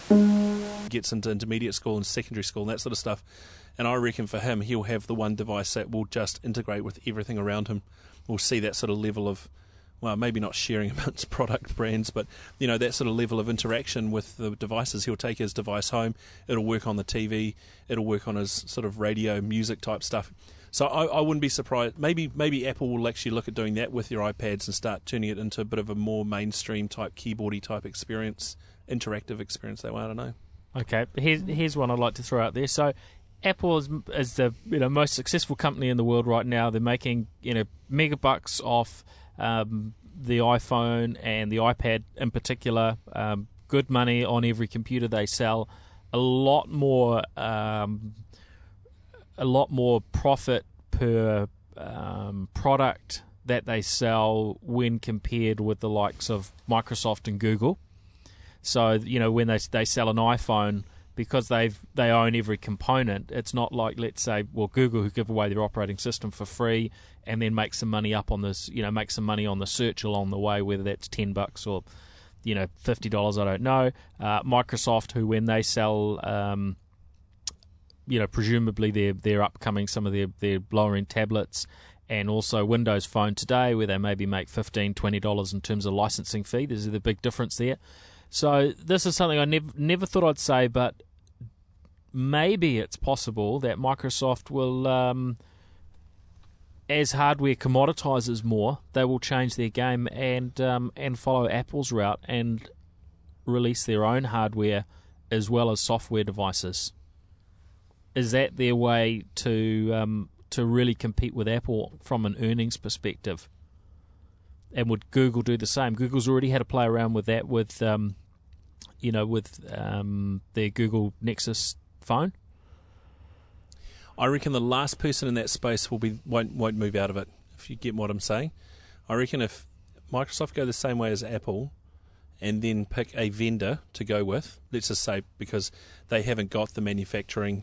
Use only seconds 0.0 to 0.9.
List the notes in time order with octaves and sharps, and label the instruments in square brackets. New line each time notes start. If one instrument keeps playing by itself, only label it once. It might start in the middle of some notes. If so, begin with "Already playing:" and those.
[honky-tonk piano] G#3